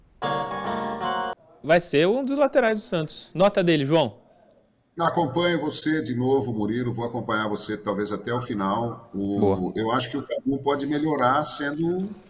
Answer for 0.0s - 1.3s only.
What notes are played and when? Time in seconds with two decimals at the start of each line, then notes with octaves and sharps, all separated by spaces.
0.22 C2 D3 A#3 G#4 C#5 F5
0.51 G2 G#5 C#6
0.64 C#2 G2 A3 A#3
1.01 F#3 A#3 C5 F#5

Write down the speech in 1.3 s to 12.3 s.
vai ser um dos laterais do Santos. Nota dele, João. Acompanho você de novo, Murilo. Vou acompanhar você talvez até o final. O, eu acho que o Cadu pode melhorar sendo